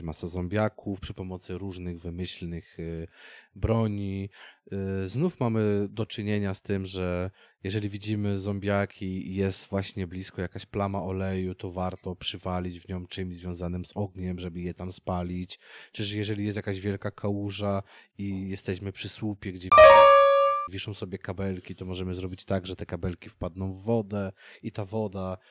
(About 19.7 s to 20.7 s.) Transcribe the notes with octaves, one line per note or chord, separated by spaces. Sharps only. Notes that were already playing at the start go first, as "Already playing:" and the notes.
D6
D#5
C#5
A#5
C#5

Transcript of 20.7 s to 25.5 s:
wiszą sobie kabelki, to możemy zrobić tak, że te kabelki wpadną w wodę i ta woda